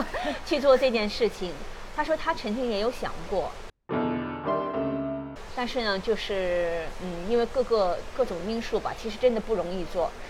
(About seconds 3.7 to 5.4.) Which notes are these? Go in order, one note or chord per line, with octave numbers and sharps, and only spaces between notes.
E2 B2 D3 F3
C2 D#3 G3 D4 E5 C6
C#2 C3 A3 E5